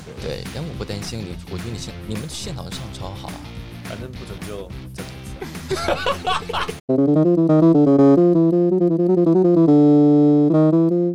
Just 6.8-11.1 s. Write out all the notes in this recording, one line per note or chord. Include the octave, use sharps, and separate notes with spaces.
C3
C#3
D3
D#3
F3
E3
D#3
E3
D3
C#3
C#3
F3
E3
F3
F#3
F3
E3
F3
F#3
F3
E3
F#3
F3
E3
D3
E3
D#3
E3
F3